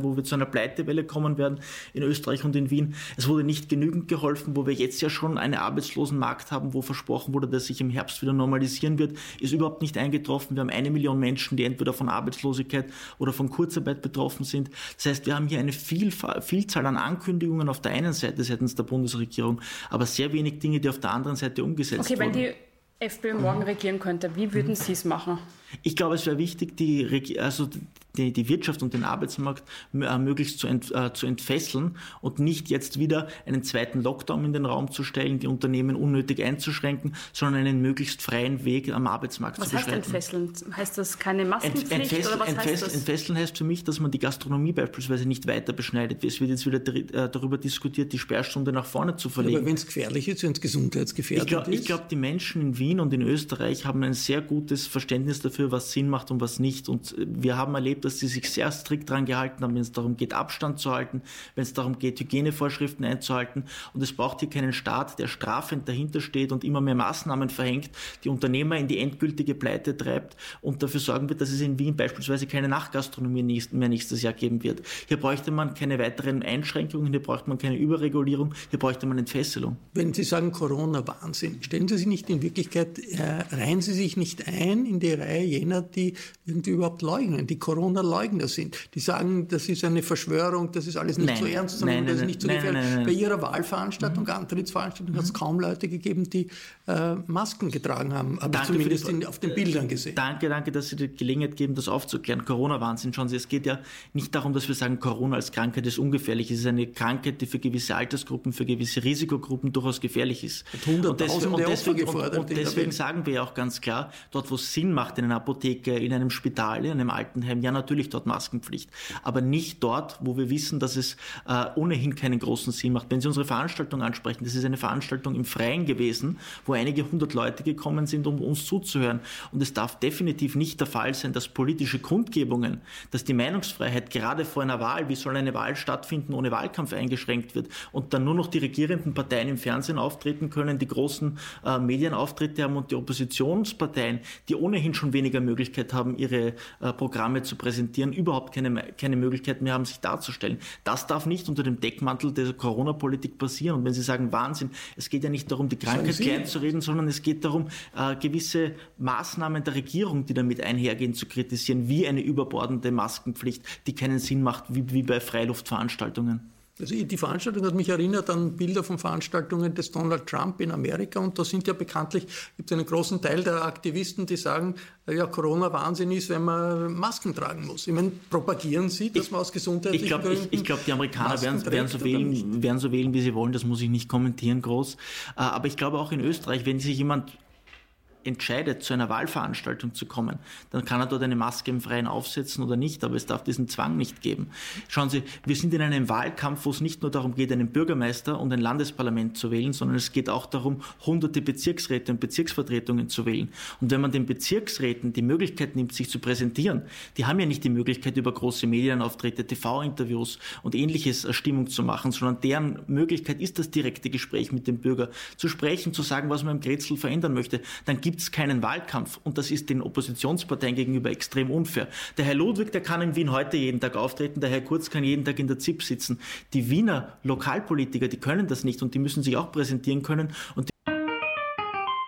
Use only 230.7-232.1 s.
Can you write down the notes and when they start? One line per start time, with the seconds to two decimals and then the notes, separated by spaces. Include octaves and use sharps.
230.88 D#4
231.08 A#4
231.22 D#5
231.37 D5
231.58 G#4
231.74 G4
231.87 C6